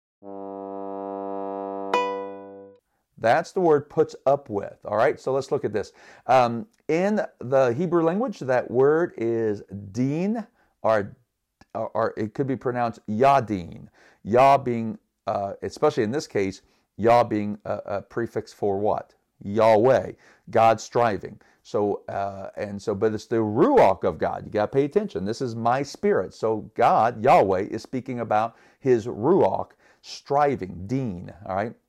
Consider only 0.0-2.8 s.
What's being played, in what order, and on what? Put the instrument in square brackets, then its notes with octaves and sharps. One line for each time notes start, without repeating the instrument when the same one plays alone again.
[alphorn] G2
[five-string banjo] B4